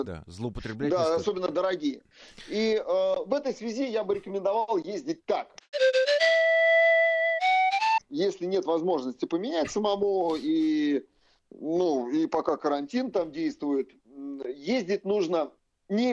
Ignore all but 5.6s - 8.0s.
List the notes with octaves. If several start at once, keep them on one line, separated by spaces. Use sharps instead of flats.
D5
C5
C5
D5
E5
F#5
G5
A5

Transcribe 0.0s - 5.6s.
да, злоупотреблять да, особенно дорогие. И э, в этой связи я бы рекомендовал ездить так.